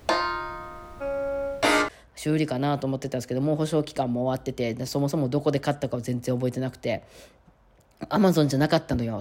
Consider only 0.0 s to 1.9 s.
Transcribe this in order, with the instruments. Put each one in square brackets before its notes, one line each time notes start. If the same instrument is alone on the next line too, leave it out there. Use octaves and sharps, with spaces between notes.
[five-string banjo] D#4 F4
[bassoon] C#4
[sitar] A#2 D4 D#4 [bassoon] G#3 [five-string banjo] F5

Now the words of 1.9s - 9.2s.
修理かなと思ってたんですけど、もう保証期間も終わってて、そもそもどこで買ったかは全然覚えてなくて、アマゾンじゃなかったのよ。